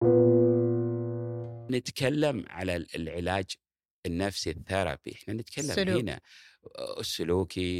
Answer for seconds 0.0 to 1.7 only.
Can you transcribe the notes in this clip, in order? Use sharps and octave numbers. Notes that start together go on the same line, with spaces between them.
A#2 B3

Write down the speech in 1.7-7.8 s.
نتكلم على العلاج النفسي الثيرابي إحنا نتكلم السلوك. هنا السلوكي